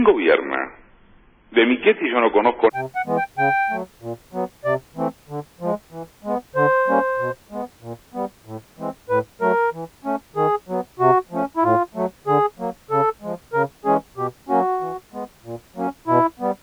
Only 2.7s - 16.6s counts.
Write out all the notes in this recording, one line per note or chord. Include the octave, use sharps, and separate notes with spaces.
C3 G5
F#5
E3 G#3 B3
G5
C#3 G5
F#3 A3
A#2
F#3 B3
C3 D5
E3 A3 C4
D3
F3 G#3
E3
G#3 B3
D3 C5
G3 A#3 C#4
B2
G#3 B3
A#2
G3 B3
A2
E3 G#3 C4
A2 B4
F#3 A3 A#4
E3
A3 C#4
D#3 G#4
F#3 B3
C3 F#4
F3 A3 C#4
E4
A2 F4
F#3 A3
D3 G#4
F#3 A#3
C#3 A4
F3 G#3
C#3 A#4
E3 G#3 C#4 G#4
B2 G4
F#3 A#3 C#4 F#4
E3
G#3 B3
A#2
F#3 A#3 C#4
B2 E4
G3 B3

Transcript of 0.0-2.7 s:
gobierna? De Michetti yo no conozco